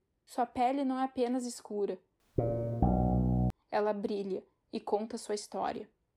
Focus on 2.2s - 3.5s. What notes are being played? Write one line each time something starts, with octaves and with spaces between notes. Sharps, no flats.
A#2
B1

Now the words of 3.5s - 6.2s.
ela brilha e conta sua história.